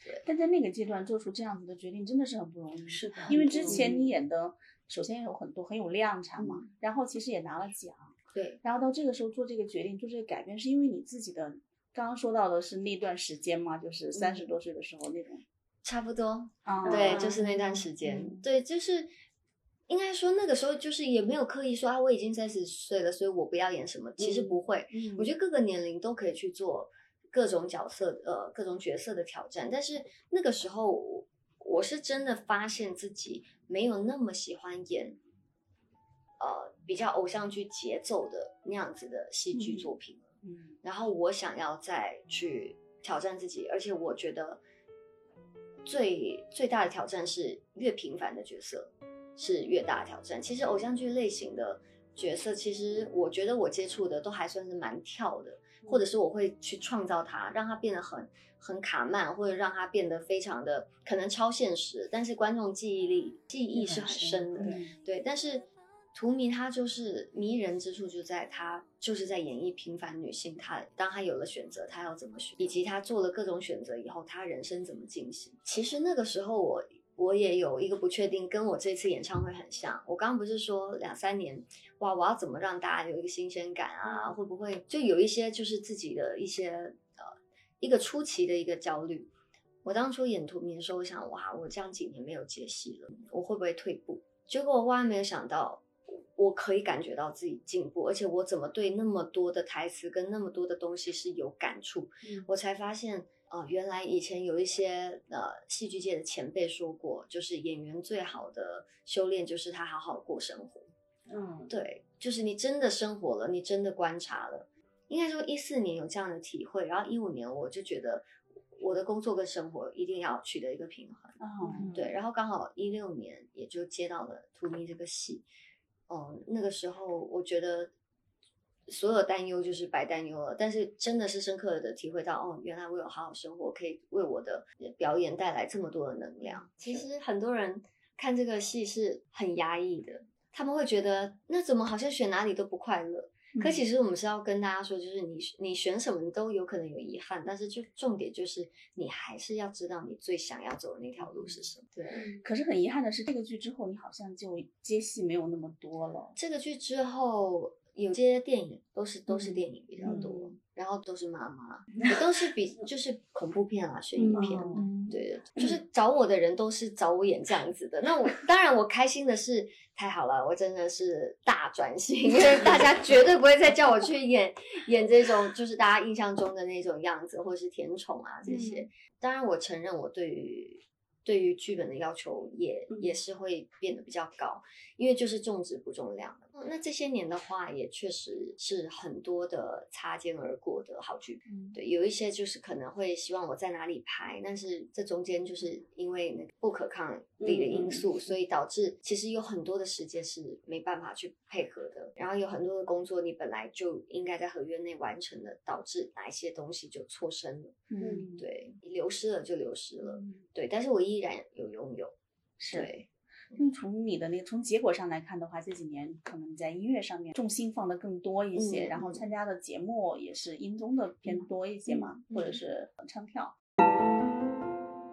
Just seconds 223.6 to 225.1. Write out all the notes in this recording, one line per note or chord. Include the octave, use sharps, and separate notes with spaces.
G3 E4 B4 F5 A5
A3
B3
C4
F4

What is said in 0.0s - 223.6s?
但在那个阶段做出这样子的决定，真的是很不容易。是的因为之前你演的，首先有很多很有量产嘛，然后其实也拿了奖，对，然后到这个时候做这个决定，做这个改变，是因为你自己的。刚刚说到的是那段时间嘛，就是三十多岁的时候那种差不多。啊，对，就是那段时间，嗯对，就是应该说那个时候就是也没有刻意说啊，我已经三十岁了，所以我不要演什么。其实不会，嗯我觉得各个年龄都可以去做各种角色，呃，各种角色的挑战。但是那个时候我，我是真的发现自己没有那么喜欢演，呃，比较偶像剧节奏的那样子的戏剧作品了。嗯然后我想要再去挑战自己，而且我觉得最最大的挑战是越平凡的角色是越大的挑战。其实偶像剧类型的角色，其实我觉得我接触的都还算是蛮跳的，或者是我会去创造它，让它变得很很卡慢，或者让它变得非常的可能超现实，但是观众记忆力记忆是很深的。嗯对，但是图迷它就是迷人之处就在它就是在演绎平凡女性，她当她有了选择，她要怎么选，以及她做了各种选择以后，她人生怎么进行。其实那个时候我。我也有一个不确定，跟我这次演唱会很像。我刚刚不是说两三年，哇，我要怎么让大家有一个新鲜感啊？会不会就有一些就是自己的一些呃一个初期的一个焦虑？我当初演图迷的时候，我想，哇，我这样几年没有接戏了，我会不会退步？结果我万万没有想到，我可以感觉到自己进步，而且我怎么对那么多的台词跟那么多的东西是有感触，嗯我才发现，呃，原来以前有一些呃戏剧界的前辈说过，就是演员最好的修炼就是他好好过生活。嗯，对，就是你真的生活了，你真的观察了。应该说一四年有这样的体会，然后一五年我就觉得我的工作跟生活一定要取得一个平衡。哦，对，然后刚好一六年也就接到了《图迷》这个戏，哦、那个时候我觉得所有担忧就是白担忧了，但是真的是深刻的体会到，哦，原来我有好好生活，可以为我的表演带来这么多的能量。其实很多人看这个戏是很压抑的，他们会觉得那怎么好像选哪里都不快乐。可其实我们是要跟大家说，就是你你选什么你都有可能有遗憾，但是就重点就是你还是要知道你最想要走的那条路是什么。对，可是很遗憾的是，这个剧之后你好像就接戏没有那么多了。这个剧之后，有些电影都是都是电影比较多，然后都是妈妈，也都是比 就是恐怖片啊、悬疑片。嗯对，就是找我的人都是找我演这样子的。那我当然我开心的是，太好了，我真的是大转型，因为大家绝对不会再叫我去演演这种就是大家印象中的那种样子，或者是甜宠啊这些。当然，我承认我对于对于剧本的要求也也是会变得比较高，因为就是重质不重量的。那这些年的话，也确实是很多的擦肩而过的好剧本。嗯对，有一些就是可能会希望我在哪里拍，但是这中间就是因为那个不可抗力的因素，所以导致其实有很多的时间是没办法去配合的。然后有很多的工作你本来就应该在合约内完成的，导致哪一些东西就错身了。嗯，对，流失了就流失了。嗯对，但是我依然有拥有。是。对，因为从你的那个从结果上来看的话，这几年可能在音乐上面重心放的更多一些，嗯然后参加的节目也是音综的偏多一些嘛，嗯或者是唱跳。